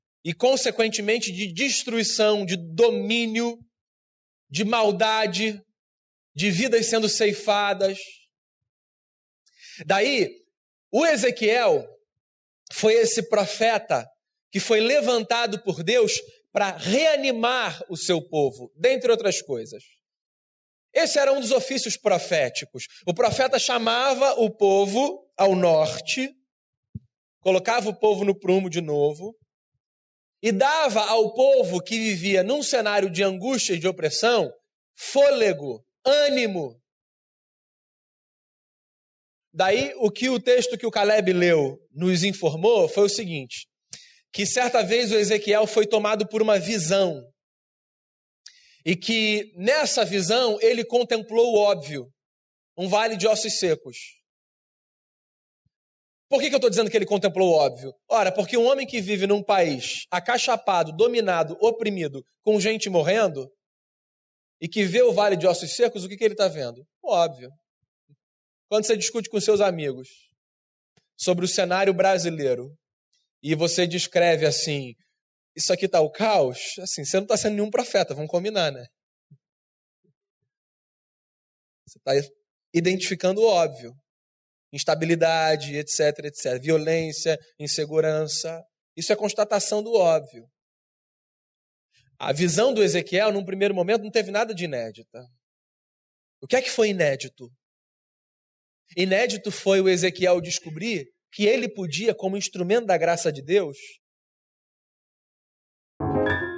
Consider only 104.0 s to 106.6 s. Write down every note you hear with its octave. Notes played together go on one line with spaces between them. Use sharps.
D2 A2 C#3
C4 D#4 G#4
G#6 A6
F4